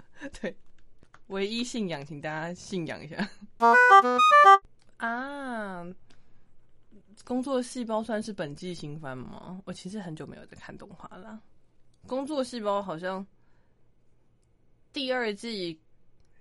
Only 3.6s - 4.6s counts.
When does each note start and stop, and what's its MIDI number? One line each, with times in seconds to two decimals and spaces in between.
3.61 3.72 58
3.73 3.90 71
3.90 3.99 67
4.03 4.17 59
4.18 4.30 87
4.32 4.43 74
4.45 4.54 67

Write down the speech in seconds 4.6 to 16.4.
啊。工作细胞算是本季新番吗？我其实很久没有在看动画了。工作细胞好像第二季，